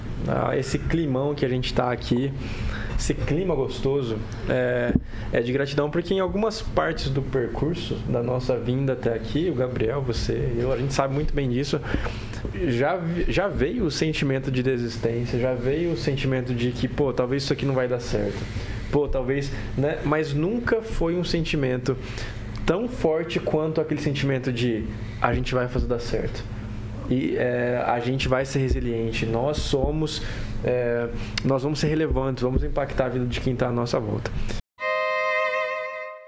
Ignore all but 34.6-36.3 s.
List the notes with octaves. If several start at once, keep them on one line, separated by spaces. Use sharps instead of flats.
C5 D#5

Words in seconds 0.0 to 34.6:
Ah, esse climão que a gente tá aqui, esse clima gostoso, é, é de gratidão, porque em algumas partes do percurso da nossa vinda até aqui, o Gabriel, você, eu, a gente sabe muito bem disso, já, já veio o sentimento de desistência, já veio o sentimento de que, pô, talvez isso aqui não vai dar certo. pô, talvez, né? Mas nunca foi um sentimento tão forte quanto aquele sentimento de a gente vai fazer dar certo. E é, a gente vai ser resiliente. Nós somos, é, nós vamos ser relevantes, vamos impactar a vida de quem está à nossa volta.